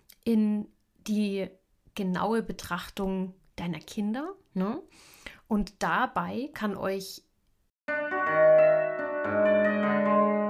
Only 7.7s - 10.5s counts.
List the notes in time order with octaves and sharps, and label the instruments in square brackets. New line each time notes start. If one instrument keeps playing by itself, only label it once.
[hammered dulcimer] D4
F#4
D#3
E5
D4
G#2
D5
D#5
D3
G#3